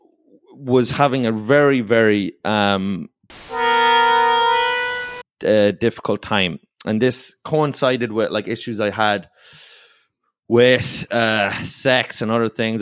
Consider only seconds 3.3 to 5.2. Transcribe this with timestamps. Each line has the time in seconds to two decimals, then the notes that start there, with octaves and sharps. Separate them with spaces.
3.51 B3 A#4
4.41 B4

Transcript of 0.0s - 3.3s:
was having a very, very um,